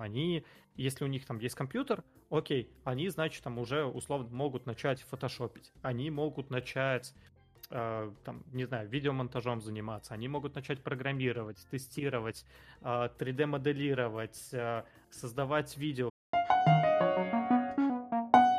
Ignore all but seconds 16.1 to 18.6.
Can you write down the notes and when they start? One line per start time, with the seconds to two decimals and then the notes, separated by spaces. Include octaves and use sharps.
16.33 F5
16.50 F#5
16.66 D#3 F5
16.83 D#5
17.00 F3 C#5
17.17 F#3
17.33 A#3
17.50 B3
17.78 C#4
17.90 B3
18.12 A#3
18.34 B3 F#5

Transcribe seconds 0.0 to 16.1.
Они, если у них там есть компьютер, окей, они, значит, там уже условно могут начать фотошопить. Они могут начать э, там, не знаю, видеомонтажом заниматься, они могут начать программировать, тестировать, э, 3D-моделировать, э, создавать видео.